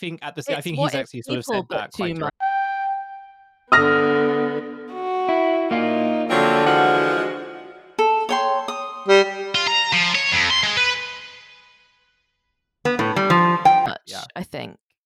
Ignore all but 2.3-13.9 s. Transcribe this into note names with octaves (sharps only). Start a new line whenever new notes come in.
G5
D3 B3 D#6 F6 A#6
F#4
E4
A#3 D#4 F4
D3 F3 F#3 C4
E3 F3 G#3 F#4
A4
C#5 G5 C6
D#6
G3
F4
A#5
F3
C#5
F2
C6
G#3
B4
B3
A2
G3
F3
G5